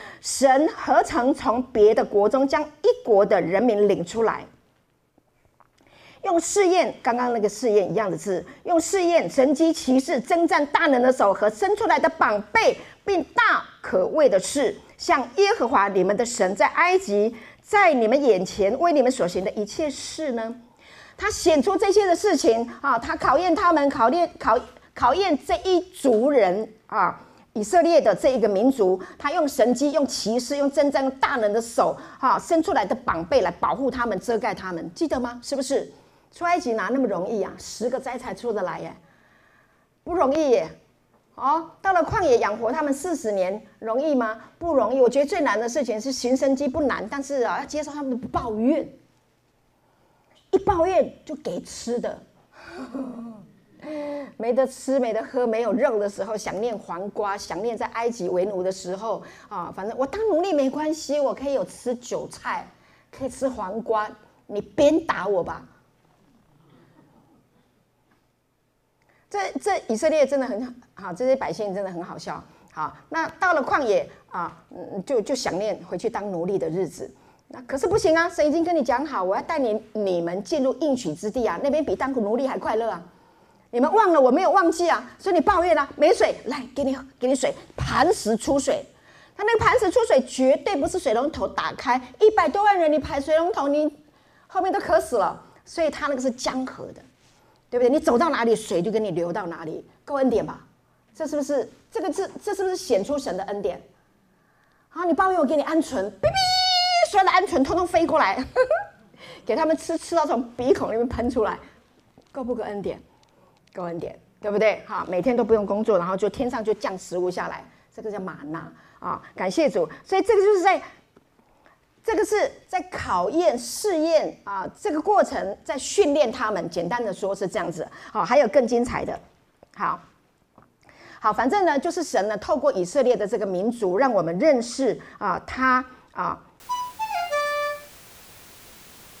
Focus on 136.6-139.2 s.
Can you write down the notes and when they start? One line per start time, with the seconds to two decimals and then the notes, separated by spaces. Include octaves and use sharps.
136.69 B5
136.99 A5
137.10 G#5
137.15 F5
137.30 D5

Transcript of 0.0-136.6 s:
神何曾从别的国中将一国的人民领出来？用试验，刚刚那个试验一样的字，用试验神机骑士、征战大能的手和伸出来的膀臂，并大可畏的事，像耶和华你们的神在埃及，在你们眼前为你们所行的一切事呢？他显出这些的事情啊，他考验他们，考验考考验这一族人啊，以色列的这一个民族，他用神机、用骑士、用征战大能的手啊，伸出来的膀臂来保护他们、遮盖他们，记得吗？是不是？出埃及哪那么容易呀？十个灾才出得来耶，不容易耶。哦，到了旷野养活他们四十年，容易吗？不容易。我觉得最难的事情是寻生机不难，但是啊，要接受他们的抱怨。一抱怨就给吃的，没得吃，没得喝，没有肉的时候，想念黄瓜，想念在埃及为奴的时候啊，反正我当奴隶没关系，我可以有吃韭菜，可以吃黄瓜，你鞭打我吧。这这以色列真的很好，这些百姓真的很好笑。好，那到了旷野啊，嗯，就就想念回去当奴隶的日子。那可是不行啊，神已经跟你讲好，我要带你你们进入应许之地啊，那边比当奴隶还快乐啊。你们忘了我没有忘记啊，所以你抱怨啊，没水，来给你给你水，磐石出水。他那个磐石出水绝对不是水龙头打开，一百多万人你排水龙头，你后面都渴死了。所以他那个是江河的。对不对？你走到哪里，水就给你流到哪里，够恩典吧？这是不是这个字？这是不是显出神的恩典？好，你抱怨我给你鹌鹑，哔哔，所有的鹌鹑通通飞过来，给他们吃，吃到从鼻孔里面喷出来，够不够恩典？够恩典，对不对？哈，每天都不用工作，然后就天上就降食物下来，这个叫玛纳啊，感谢主。所以这个就是在，这个是在考验试验啊，这个过程在训练他们。简单的说是这样子。好，还有更精彩的，好。好，反正呢，就是神呢，透过以色列的这个民族，让我们认识啊，他啊